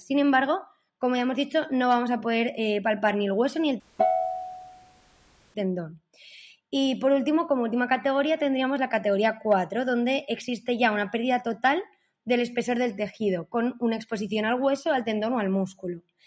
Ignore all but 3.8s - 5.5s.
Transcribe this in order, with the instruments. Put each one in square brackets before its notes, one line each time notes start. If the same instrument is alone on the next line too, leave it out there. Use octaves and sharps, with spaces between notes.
[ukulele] E5 F#5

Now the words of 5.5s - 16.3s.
tendón. Y por último, como última categoría, tendríamos la categoría 4, donde existe ya una pérdida total del espesor del tejido, con una exposición al hueso, al tendón o al músculo.